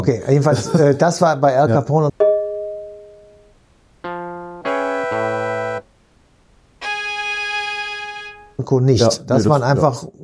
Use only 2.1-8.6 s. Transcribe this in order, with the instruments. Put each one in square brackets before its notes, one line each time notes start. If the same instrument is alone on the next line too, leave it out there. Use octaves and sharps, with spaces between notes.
[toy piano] G#4 D#5
[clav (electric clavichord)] F3
[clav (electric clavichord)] C#4 G#4 C#5 [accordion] B4 E5 G5
[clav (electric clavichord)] A2
[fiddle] G#4 G#5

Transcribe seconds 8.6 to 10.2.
und Co. nicht. Ja, das nee, waren einfach ja.